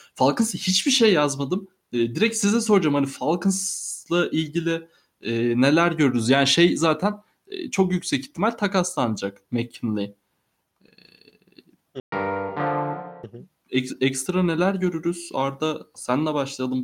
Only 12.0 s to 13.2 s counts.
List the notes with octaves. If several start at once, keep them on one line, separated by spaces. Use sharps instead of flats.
G2 A#4
D3 F3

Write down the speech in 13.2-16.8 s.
hı. Ek- ekstra neler görürüz? Arda senle başlayalım